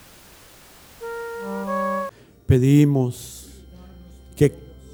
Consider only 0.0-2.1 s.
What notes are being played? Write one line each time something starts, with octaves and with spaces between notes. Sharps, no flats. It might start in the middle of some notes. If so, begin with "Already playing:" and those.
A#4
G3
C#5